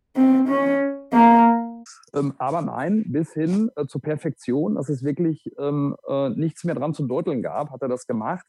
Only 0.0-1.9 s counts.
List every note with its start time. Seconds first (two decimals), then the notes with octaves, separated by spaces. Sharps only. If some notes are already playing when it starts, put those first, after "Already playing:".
0.16 C4
0.49 C#4
1.13 A#3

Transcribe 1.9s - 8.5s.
Ähm, aber nein, bis hin äh, zur Perfektion, dass es wirklich ähm, äh, nichts mehr dran zu deuteln gab, hat er das gemacht.